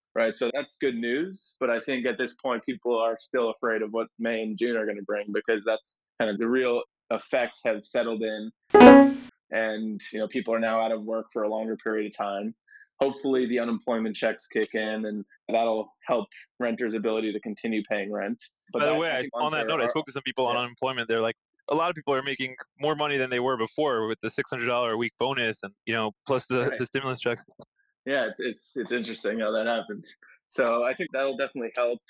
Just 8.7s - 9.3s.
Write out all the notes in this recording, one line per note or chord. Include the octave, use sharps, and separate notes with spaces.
G#4
B3
C#4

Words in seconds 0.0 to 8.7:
right? So that's good news. But I think at this point, people are still afraid of what May and June are going to bring because that's kind of the real effects have settled in,